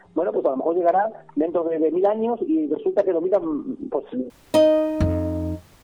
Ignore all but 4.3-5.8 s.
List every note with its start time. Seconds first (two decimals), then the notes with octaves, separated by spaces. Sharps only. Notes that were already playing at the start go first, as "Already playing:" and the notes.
4.54 D#4 D#5
5.00 F2